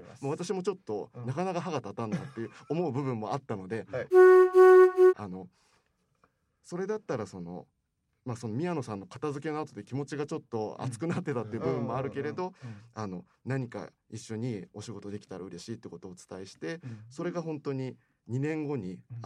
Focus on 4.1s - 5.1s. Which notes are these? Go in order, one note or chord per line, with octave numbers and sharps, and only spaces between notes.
F#4
F#4
F#4